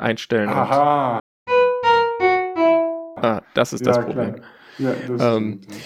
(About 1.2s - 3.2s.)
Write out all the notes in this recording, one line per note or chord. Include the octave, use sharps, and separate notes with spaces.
B4
A#4
F#4
E4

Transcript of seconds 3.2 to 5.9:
Und, ah, das ist ja, das Problem. Klar. Ja, das ähm,